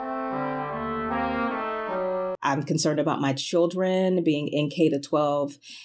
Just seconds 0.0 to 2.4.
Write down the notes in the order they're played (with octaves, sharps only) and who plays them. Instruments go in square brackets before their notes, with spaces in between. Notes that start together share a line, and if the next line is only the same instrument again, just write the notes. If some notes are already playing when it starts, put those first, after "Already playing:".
Already playing: [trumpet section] A3 [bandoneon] C4
[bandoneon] D3 [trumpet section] G3
[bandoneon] D#2 [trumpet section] A3
[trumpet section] A#3 [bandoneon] C4
[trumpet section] A3 [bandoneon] D#4
[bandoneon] F#3 [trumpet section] G3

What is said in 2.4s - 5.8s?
I'm concerned about my children being in K to 12